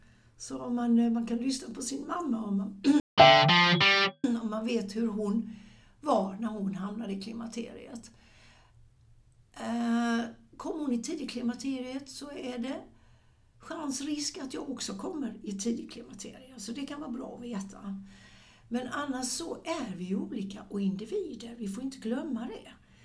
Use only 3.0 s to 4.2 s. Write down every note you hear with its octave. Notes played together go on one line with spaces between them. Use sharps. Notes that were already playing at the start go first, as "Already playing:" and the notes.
D3 E5 G5
F3
G3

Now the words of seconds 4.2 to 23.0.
om man vet hur hon var när hon hamnade i klimakteriet. Eh, kommer hon i tidigt klimakteriet så är det chans, risk att jag också kommer i tidigt klimakterie. Så det kan vara bra att veta. Men annars så är vi olika och individer. Vi får inte glömma det.